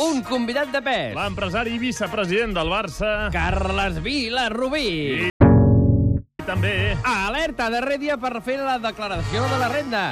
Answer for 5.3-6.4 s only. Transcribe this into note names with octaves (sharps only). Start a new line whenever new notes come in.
D1 F#2 A#2 C#3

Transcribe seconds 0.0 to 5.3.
un convidat de pes. L'empresari i vicepresident del Barça. Carles Vila Rubí.